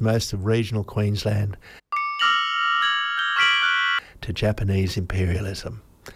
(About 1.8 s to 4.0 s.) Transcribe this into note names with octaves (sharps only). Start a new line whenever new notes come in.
D6 C#7
D6 E6 F6 A#6 F7 F#7
E6 G#6 F#7
G6 G7
C#6 F6 B6 D7 F#7
F6 F#6